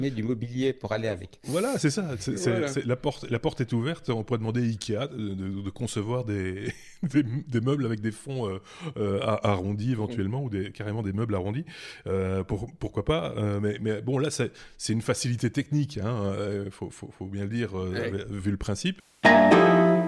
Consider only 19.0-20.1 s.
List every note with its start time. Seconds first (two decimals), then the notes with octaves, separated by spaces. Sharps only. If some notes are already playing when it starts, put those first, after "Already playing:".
19.25 G2 A#3 E5 G#5 A#5
19.51 F3 D#4 E4 G4 A4 D#5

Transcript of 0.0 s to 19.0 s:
du mobilier pour aller avec. Voilà, c'est ça. la, porte, la porte est ouverte. On pourrait demander à Ikea de, concevoir des, des, meubles avec des fonds euh, euh, arrondis éventuellement, ou des, carrément des meubles arrondis. pour, pourquoi pas mais, mais, bon, là, c'est une facilité technique. Il hein, faut, faut, faut, bien le dire, vu le principe.